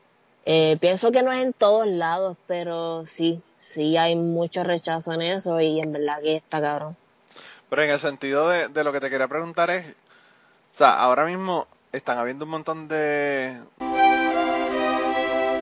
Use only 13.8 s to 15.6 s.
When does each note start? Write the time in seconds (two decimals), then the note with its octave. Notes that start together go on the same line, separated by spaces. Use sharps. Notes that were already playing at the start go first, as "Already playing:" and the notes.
Already playing: C4 E4 G4
13.96 G5
14.34 F5
14.73 D#5
15.11 E5